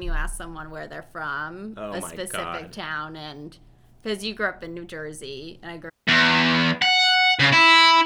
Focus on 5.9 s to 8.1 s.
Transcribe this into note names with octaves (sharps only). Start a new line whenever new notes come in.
E2
F#5
C#3
E4